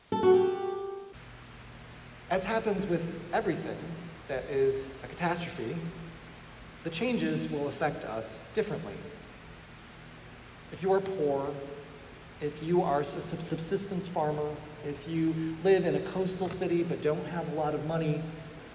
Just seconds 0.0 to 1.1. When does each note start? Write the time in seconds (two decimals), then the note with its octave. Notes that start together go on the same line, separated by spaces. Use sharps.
0.12 A4
0.23 F#4
0.34 G4